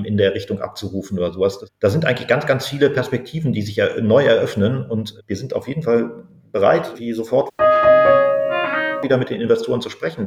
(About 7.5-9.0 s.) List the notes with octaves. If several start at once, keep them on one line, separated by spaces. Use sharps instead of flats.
G#4 D#5
D#5
C#5
F4
C#4
D#4